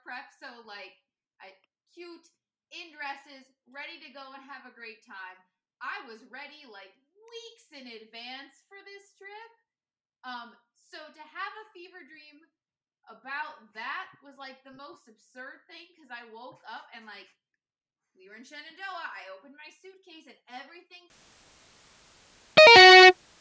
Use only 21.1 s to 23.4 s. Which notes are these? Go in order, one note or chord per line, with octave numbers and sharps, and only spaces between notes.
D#5
A#4
F#4